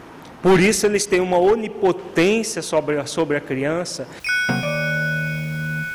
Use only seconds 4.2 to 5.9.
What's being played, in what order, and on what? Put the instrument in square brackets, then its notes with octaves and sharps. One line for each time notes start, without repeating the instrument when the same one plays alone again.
[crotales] F#6 C#7 D#7
[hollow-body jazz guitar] C3 F#3 A#3
D#2 D5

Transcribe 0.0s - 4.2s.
por isso eles têm uma onipotência sobre a, sobre a criança.